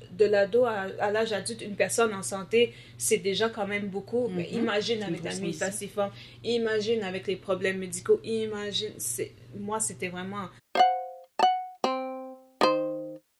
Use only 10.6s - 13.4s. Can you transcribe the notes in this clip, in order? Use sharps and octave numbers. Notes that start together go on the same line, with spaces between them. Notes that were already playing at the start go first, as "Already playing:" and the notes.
C5 F5 F#5
F#5 A5
C4
D#3 C5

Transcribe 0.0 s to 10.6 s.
de l'ado à, à l'âge adulte, une personne en santé, c'est déjà quand même beaucoup. Mais Mhm. imagine avec la nuit falciforme, imagine avec les problèmes médicaux, imagine. c'est Moi, c'était vraiment.